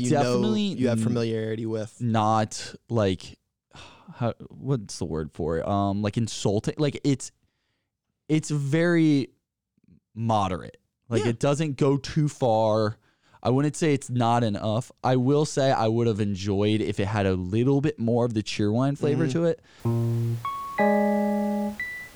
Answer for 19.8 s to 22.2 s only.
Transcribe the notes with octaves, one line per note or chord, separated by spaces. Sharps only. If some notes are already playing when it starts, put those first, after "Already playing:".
A#2
C#6
G#3 D5 G#5 B6
B6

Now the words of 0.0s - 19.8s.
you know you have familiarity with. not like how what's the word for it um like insulting like it's it's very moderate like Yeah. it doesn't go too far i wouldn't say it's not enough i will say i would have enjoyed if it had a little bit more of the cheerwine flavor Mm-hmm. to it